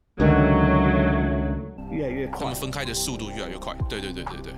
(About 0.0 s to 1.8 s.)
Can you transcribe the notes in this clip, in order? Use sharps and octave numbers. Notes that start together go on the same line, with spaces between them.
C#2 D3 D#3 F#3 A3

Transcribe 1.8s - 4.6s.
越来越快，他们分开的速度越来越快。对对对对对。